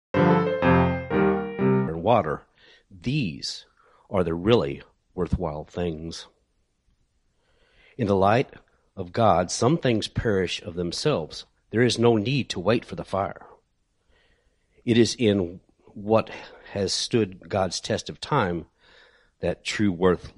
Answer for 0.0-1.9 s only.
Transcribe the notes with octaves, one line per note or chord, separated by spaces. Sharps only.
G2 D3 F3 C5
A4
C5
F2 C3 F3 C5
D#2 D#3 G3 A#4
C3 G3